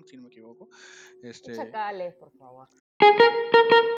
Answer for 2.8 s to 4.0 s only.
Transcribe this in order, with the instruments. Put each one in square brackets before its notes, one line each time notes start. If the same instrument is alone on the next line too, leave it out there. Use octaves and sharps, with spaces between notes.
[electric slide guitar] G#4
A#4
A#4
A#4